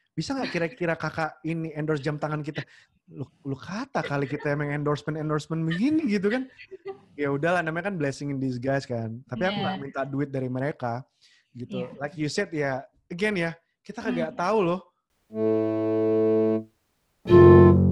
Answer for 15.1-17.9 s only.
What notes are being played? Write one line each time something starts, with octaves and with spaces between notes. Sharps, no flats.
A2 A3
F#1 D#3 A3 F4 A4